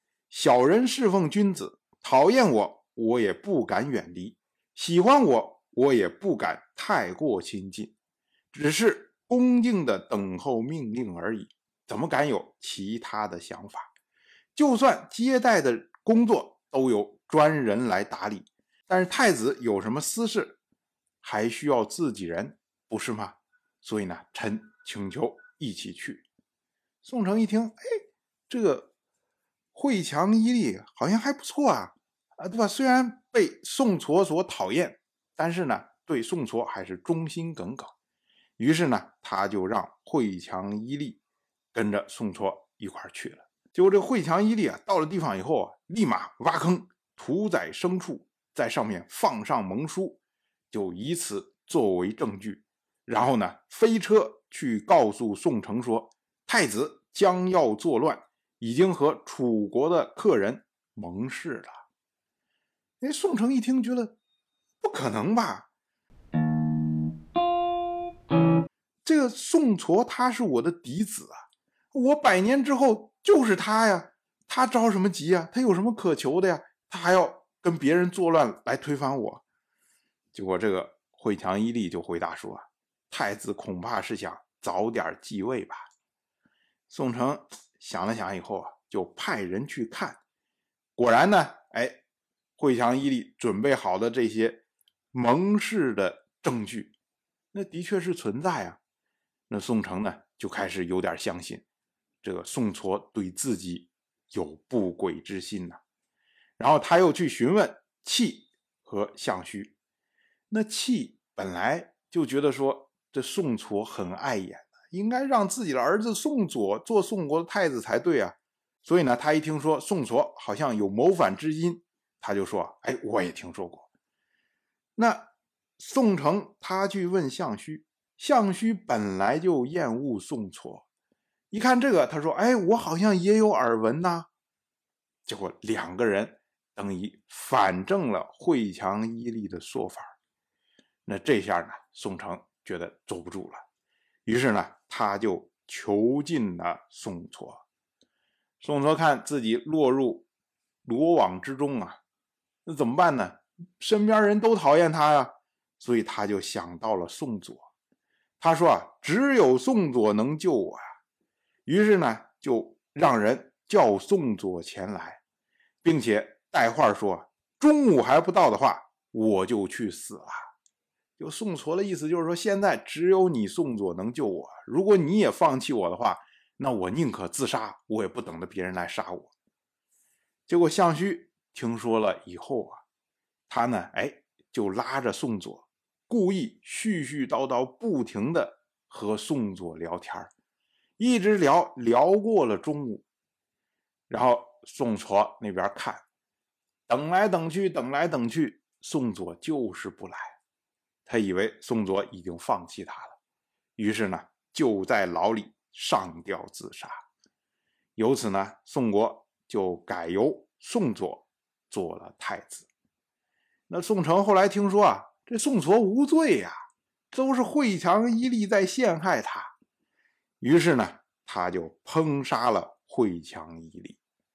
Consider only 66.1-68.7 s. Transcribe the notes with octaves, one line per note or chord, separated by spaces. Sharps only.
D#2
F4
C#3 E3 C#4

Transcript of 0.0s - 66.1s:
小人侍奉君子，讨厌我，我也不敢远离。喜欢我，我也不敢太过亲近，只是恭敬的等候命令而已，怎么敢有其他的想法？就算接待的工作都由专人来打理，但是太子有什么私事，还需要自己人，不是吗？所以呢，臣请求一起去。宋城一听，哎，这个惠强伊利好像还不错啊。啊，对吧？虽然被宋痤所讨厌，但是呢，对宋痤还是忠心耿耿。于是呢，他就让惠强伊利跟着宋痤一块去了。结果这惠强伊利啊，到了地方以后啊，立马挖坑屠宰牲畜，在上面放上盟书，就以此作为证据。然后呢，飞车去告诉宋城说，太子将要作乱，已经和楚国的客人盟誓了。哎，宋城一听，觉得不可能吧？